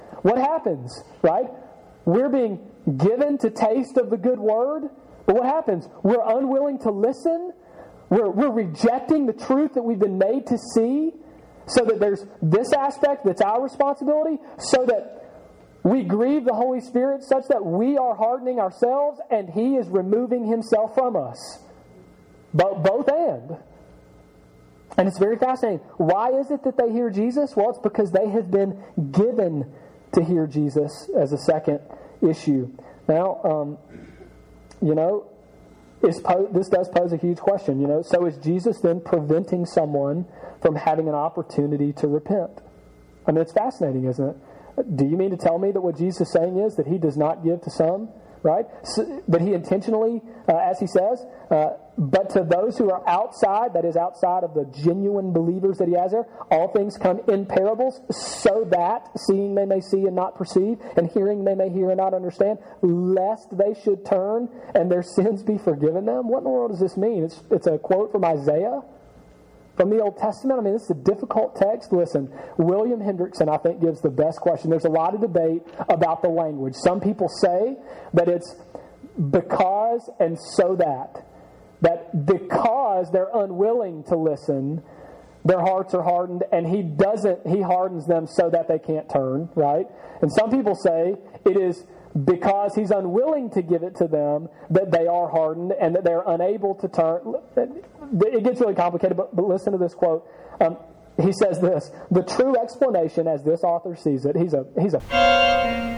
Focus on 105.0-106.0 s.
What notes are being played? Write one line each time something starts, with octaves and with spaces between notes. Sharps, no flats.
B3 C5 C#5 F5
A#3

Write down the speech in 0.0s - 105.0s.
What happens, right? We're being given to taste of the good word, but what happens? We're unwilling to listen. We're, we're rejecting the truth that we've been made to see, so that there's this aspect that's our responsibility, so that we grieve the Holy Spirit such that we are hardening ourselves and He is removing Himself from us. But both and. And it's very fascinating. Why is it that they hear Jesus? Well, it's because they have been given to hear Jesus as a second issue. Now, um, you know, po- this does pose a huge question. You know, so is Jesus then preventing someone from having an opportunity to repent? I mean, it's fascinating, isn't it? Do you mean to tell me that what Jesus is saying is that he does not give to some, right? So, but he intentionally, uh, as he says, uh, but to those who are outside, that is outside of the genuine believers that he has there, all things come in parables, so that seeing they may see and not perceive, and hearing they may hear and not understand, lest they should turn and their sins be forgiven them. What in the world does this mean? It's, it's a quote from Isaiah from the Old Testament. I mean, this is a difficult text. Listen, William Hendriksen, I think, gives the best question. There's a lot of debate about the language. Some people say that it's because and so that that because they're unwilling to listen, their hearts are hardened, and he doesn't, he hardens them so that they can't turn, right? And some people say it is because he's unwilling to give it to them that they are hardened and that they're unable to turn. It gets really complicated, but, but listen to this quote. Um, he says this the true explanation as this author sees it he's a he's a